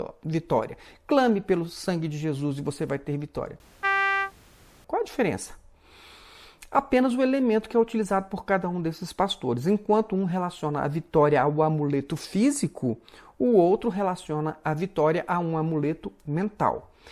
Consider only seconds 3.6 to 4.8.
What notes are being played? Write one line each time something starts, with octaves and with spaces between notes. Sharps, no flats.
G4